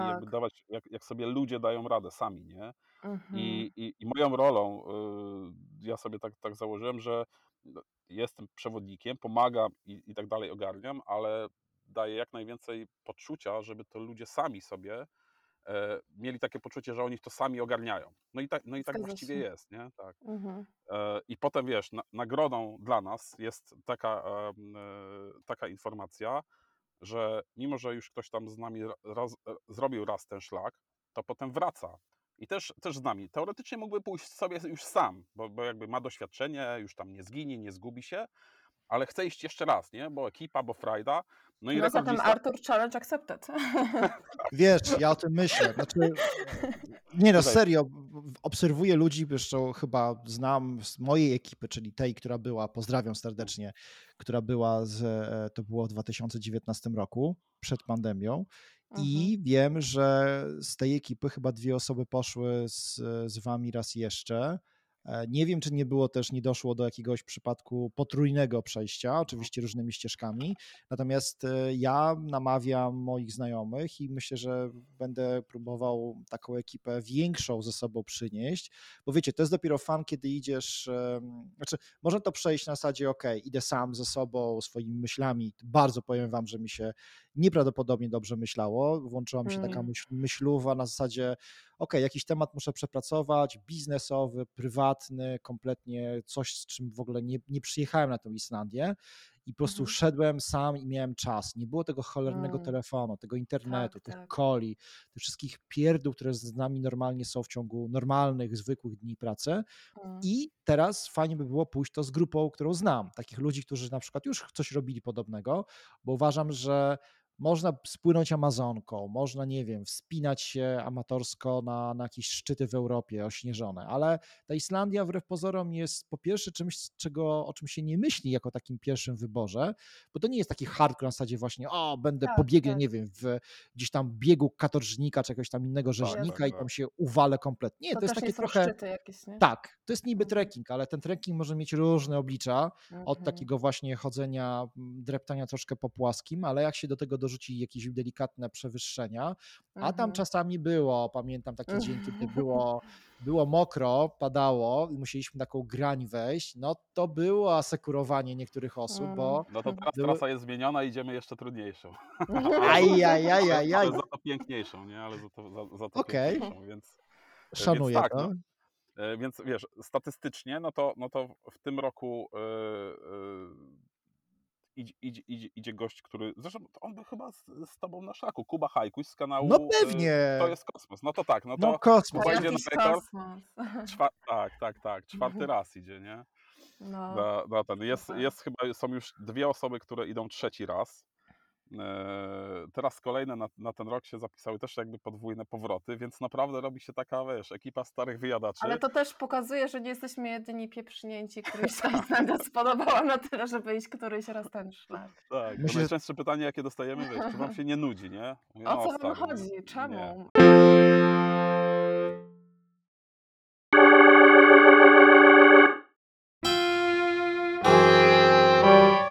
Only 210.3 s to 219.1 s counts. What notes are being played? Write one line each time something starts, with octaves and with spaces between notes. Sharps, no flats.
F3 C4 A4
D4 G4 G#4 C#5 F#5
F4 E5 G5
F#2 E3 C4 G#4 G5
G3 C#5 D5 G5 B5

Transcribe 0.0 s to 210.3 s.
i jakby tak. dawać, jak, jak sobie ludzie dają radę sami, nie? Mhm. I, i, I, moją rolą, yy, ja sobie tak, tak założyłem, że no, jestem przewodnikiem, pomagam i, i tak dalej ogarniam, ale daje jak najwięcej poczucia, żeby to ludzie sami sobie e, mieli takie poczucie, że oni to sami ogarniają. No i tak, no i tak właściwie jest, nie? Tak. Mhm. E, I potem wiesz, na, nagrodą dla nas jest taka, e, taka informacja, że mimo, że już ktoś tam z nami raz, e, zrobił raz ten szlak, to potem wraca. I też, też z nami. Teoretycznie mógłby pójść sobie już sam, bo, bo jakby ma doświadczenie, już tam nie zginie, nie zgubi się, ale chcę iść jeszcze raz, nie? Bo ekipa, bo frajda. No i no zatem Artur Challenge accepted. Wiesz, ja o tym myślę. Znaczy, nie no, serio, obserwuję ludzi, zresztą chyba znam z mojej ekipy, czyli tej, która była, pozdrawiam serdecznie, która była, z, e, to było w 2019 roku, przed pandemią i mhm. wiem, że z tej ekipy chyba dwie osoby poszły z, z wami raz jeszcze. E, nie wiem, czy nie było też, nie doszło do jakiegoś przypadku potrójnego przejścia, oczywiście różnymi ścieżkami. Natomiast e, ja namawiam moich znajomych i myślę, że będę próbował taką ekipę większą ze sobą przynieść, bo wiecie, to jest dopiero fan, kiedy idziesz, znaczy można to przejść na zasadzie, ok, idę sam ze sobą, swoimi myślami. Bardzo powiem wam, że mi się nieprawdopodobnie dobrze myślało. Włączyła mi się taka mm. myśl, myśluwa na zasadzie, ok, jakiś temat muszę przepracować, biznesowy, prywatny, kompletnie coś, z czym w ogóle nie, nie przyjechałem na tę Islandię i po prostu mhm. szedłem sam i miałem czas. Nie było tego cholernego mm. telefonu, tego internetu, tak, tych tak. coli, tych wszystkich pierdół, które z nami normalnie są w ciągu normalnych, zwykłych dni pracy. Mm. I teraz fajnie by było pójść to z grupą, którą znam. Takich ludzi, którzy na przykład już coś robili podobnego, bo uważam, że można spłynąć Amazonką, można, nie wiem, wspinać się amatorsko na, na jakieś szczyty w Europie ośnieżone, ale ta Islandia wbrew pozorom jest po pierwsze czymś, czego, o czym się nie myśli jako takim pierwszym wyborze, bo to nie jest taki hardcore na zasadzie właśnie, o, będę tak, tak. nie wiem, w gdzieś tam biegu katorżnika czy jakiegoś tam innego tak, rzeźnika tak, i tam się uwalę kompletnie. Nie, to, to jest takie trochę... Jakieś, tak, to jest niby mhm. trekking, ale ten trekking może mieć różne oblicza, od mhm. takiego właśnie chodzenia, dreptania troszkę po płaskim, ale jak się do tego do dorzuci jakieś delikatne przewyższenia, a tam mhm. czasami było, pamiętam taki dzień, kiedy było, było mokro, padało i musieliśmy taką grań wejść, no to było asekurowanie niektórych osób, bo... No to teraz były... trasa jest zmieniona, idziemy jeszcze trudniejszą. Ajajajajaj. Ale za to piękniejszą, nie? Ale za to, za, za to okay. piękniejszą, więc... Szanuję więc tak, to. No, e, więc wiesz, statystycznie, no to, no to w tym roku yy, yy, idzie, idzie, idzie, idzie gość, który. Zresztą on był chyba z, z tobą na szaku. Kuba Hajkuś z kanału. No y, pewnie. To jest kosmos. No to tak, no to no, kosmos. Kuba idzie na rekord. Czwa, tak, tak, tak. Czwarty raz idzie, nie? No. Na, na ten. Jest, jest chyba, są już dwie osoby, które idą trzeci raz. E, teraz kolejne na, na, ten rok się zapisały też jakby podwójne powroty, więc naprawdę robi się taka, wiesz, ekipa starych wyjadaczy. Ale to też pokazuje, że nie jesteśmy jedyni pieprznięci, któryś tam będę spodobała na tyle, żeby iść któryś raz ten szlak. Tak, Myślę... to najczęstsze pytanie, jakie dostajemy, wiesz, czy wam się nie nudzi, nie? Mówię, o co wam chodzi? Czemu?